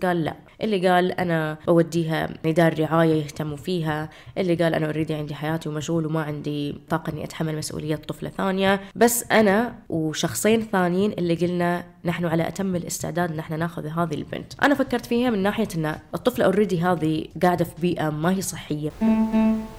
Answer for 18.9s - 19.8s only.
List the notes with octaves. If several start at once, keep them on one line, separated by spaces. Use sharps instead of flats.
A3
A3